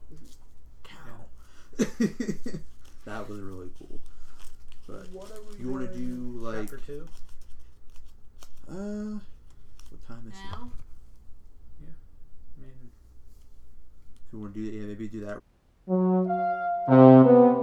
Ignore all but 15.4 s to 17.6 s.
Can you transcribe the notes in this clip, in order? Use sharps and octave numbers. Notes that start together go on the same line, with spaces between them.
F#3
F5
C3
B3